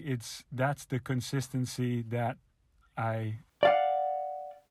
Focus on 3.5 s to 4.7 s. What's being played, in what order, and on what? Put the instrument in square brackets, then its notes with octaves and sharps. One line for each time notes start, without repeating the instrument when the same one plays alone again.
[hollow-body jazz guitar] D5 F5 F#5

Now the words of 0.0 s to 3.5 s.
it's that's the consistency that I